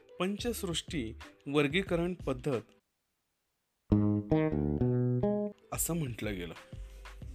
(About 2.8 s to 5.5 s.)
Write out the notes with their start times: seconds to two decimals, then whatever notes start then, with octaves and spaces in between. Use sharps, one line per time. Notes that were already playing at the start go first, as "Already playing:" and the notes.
3.92 G#2
4.32 D#3
4.52 D2
4.81 B2
5.23 G#3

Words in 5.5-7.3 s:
असं म्हटलं गेलं.